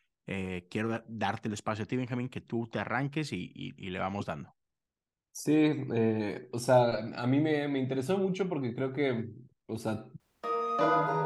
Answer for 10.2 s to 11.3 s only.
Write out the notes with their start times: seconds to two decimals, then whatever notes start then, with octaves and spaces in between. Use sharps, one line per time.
10.44 A#3 D#6
10.79 D#3 D4 B4 F5
11.07 G#4 A#5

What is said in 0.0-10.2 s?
eh, quiero darte el espacio a ti, Benjamín, que tú te arranques y, y, le vamos dando. Sí, eh, o sea, a mí me, me interesó mucho porque creo que, o sea,